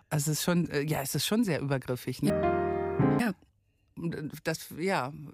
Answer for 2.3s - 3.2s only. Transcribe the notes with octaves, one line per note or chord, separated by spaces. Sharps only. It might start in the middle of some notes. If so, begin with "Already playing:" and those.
Already playing: F2 D#3 G3 A#3 D#5
F4
D3 G#3 C4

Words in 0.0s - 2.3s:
Also es ist schon, äh, ja, es ist schon sehr übergriffig. Ne?